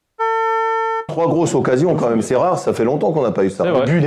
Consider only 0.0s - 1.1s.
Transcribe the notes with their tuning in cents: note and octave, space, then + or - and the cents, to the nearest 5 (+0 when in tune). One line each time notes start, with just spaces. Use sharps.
A4 +35